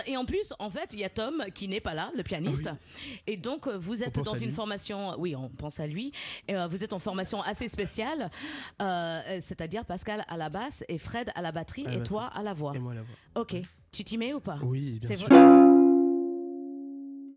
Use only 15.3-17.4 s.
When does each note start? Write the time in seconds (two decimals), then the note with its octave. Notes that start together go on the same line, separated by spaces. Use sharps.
15.31 C#4 F4 B4 F5